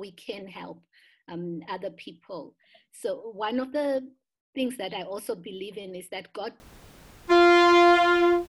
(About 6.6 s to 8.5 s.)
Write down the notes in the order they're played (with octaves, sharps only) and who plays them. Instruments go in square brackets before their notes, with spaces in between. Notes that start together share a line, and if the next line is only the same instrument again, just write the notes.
[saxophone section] F4